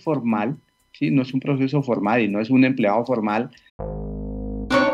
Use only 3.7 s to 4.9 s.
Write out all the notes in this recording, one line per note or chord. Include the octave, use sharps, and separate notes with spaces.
G#1
C4 D4 D#4 C#5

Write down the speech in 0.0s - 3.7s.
formal, No es un proceso formal y no es un empleado formal,